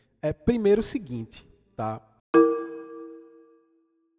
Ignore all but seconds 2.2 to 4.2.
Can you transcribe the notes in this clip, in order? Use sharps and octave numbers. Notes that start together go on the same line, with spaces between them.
E4 A#4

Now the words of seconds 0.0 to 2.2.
é primeiro o seguinte, tá?